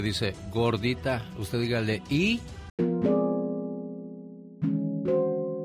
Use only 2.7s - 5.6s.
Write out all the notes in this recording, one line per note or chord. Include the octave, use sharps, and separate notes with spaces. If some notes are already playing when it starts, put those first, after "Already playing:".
F3 B3 F4 A#4
G#3 B3 C4 G#4 D5
D#3 E3 G#3 C#4
F#4 C5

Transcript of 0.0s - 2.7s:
dice gordita, usted dígale, ¿y?